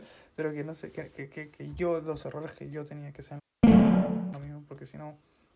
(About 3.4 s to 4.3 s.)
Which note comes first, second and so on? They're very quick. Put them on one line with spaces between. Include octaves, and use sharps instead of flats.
A#3 A3 F#3